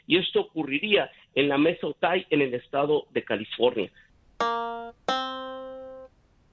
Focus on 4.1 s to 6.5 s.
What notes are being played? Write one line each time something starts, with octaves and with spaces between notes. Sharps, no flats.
A#3
C4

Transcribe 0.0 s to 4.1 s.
Y esto ocurriría en la Mesa Otay en el estado de California.